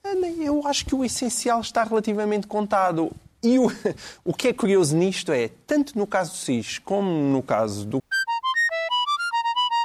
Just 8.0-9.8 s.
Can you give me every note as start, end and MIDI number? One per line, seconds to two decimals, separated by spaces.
8.12 8.22 91
8.28 8.38 82
8.43 8.54 84
8.55 8.70 94
8.70 8.88 76
8.90 9.04 83
9.06 9.18 86
9.18 9.31 89
9.32 9.43 82
9.44 9.54 82
9.55 9.70 83
9.70 9.83 82